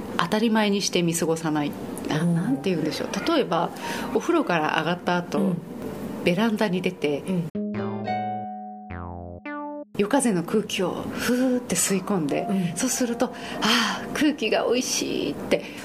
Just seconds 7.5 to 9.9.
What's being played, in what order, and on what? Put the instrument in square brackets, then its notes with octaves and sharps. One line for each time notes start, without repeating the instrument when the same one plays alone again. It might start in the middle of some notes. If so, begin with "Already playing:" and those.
[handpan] G#3
[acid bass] A2 [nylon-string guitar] F4 G4 D5
[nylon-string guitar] C5 D#5 F#5
[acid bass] F2
D4